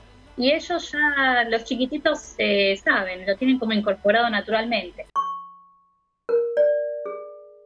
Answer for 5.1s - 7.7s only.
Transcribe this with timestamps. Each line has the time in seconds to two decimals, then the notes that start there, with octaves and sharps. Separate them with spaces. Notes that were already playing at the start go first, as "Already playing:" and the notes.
5.16 C#6
6.29 A#4
6.57 D5
7.06 G#4